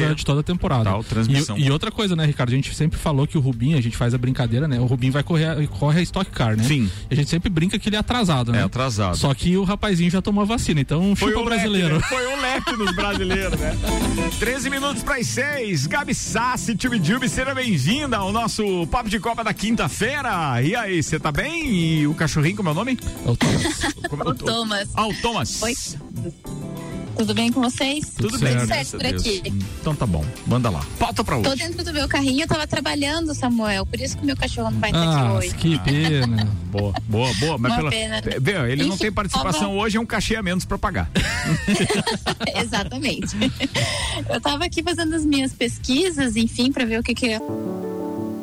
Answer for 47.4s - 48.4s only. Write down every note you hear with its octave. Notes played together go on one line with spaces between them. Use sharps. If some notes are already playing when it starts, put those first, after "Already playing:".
Already playing: D4 A4
A2
F#3
A4
D4
A2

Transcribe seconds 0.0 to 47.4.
Da, da, de toda a temporada. Tal, transmissão. E, e, outra coisa, né, Ricardo? A gente sempre falou que o Rubinho, a gente faz a brincadeira, né? O Rubinho vai correr, corre a Stock Car, né? Sim. E a gente sempre brinca que ele é atrasado, né? É atrasado. Só que o rapazinho já tomou a vacina, então foi chupa o brasileiro. Leque, né? Foi o leque nos brasileiros, né? 13 minutos para as 6. Gabi Sassi, Tube seja bem-vinda ao nosso Papo de Copa da quinta-feira! E aí, você tá bem? E o cachorrinho, como é o nome? É o Thomas. o, Thomas. Ah, o Thomas. Oi. Tudo bem com vocês? Tudo, Tudo certo, certo por aqui. Então tá bom, manda lá. Pauta pra hoje. Tô dentro do meu carrinho, eu tava trabalhando, Samuel, por isso que o meu cachorro não vai estar ah, aqui hoje. Que pena. boa, boa, boa. Mas Uma pela... pena. Ele Enfim, não tem participação tava... hoje, é um cachê a menos pra pagar. Exatamente. eu tava aqui fazendo as minhas pesquisas, enfim, pra ver o que, que eu ia